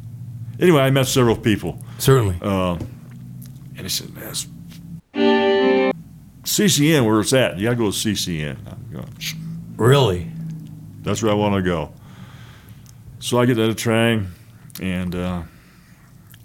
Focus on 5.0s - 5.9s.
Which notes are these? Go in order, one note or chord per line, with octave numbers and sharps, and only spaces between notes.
A#3 D4 G4
G3 C4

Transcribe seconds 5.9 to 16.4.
CCN where it's at. You got to go to CCN. I'm going, "Shh, Really? that's where I want to go. So I get to the train, and uh,